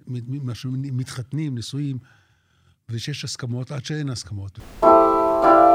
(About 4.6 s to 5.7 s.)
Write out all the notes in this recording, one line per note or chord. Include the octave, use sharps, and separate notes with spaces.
A3 E4 G4 C5
E4 G4 D5 F5